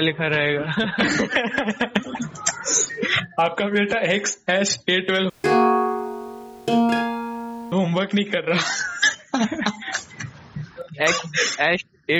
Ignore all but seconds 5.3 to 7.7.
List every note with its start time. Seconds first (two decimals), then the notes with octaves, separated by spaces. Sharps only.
5.44 A#3 F#4 G#4
6.68 A#3
6.89 F5 G#5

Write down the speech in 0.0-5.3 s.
लिखा रहेगा? आपका बेटा X S A twelve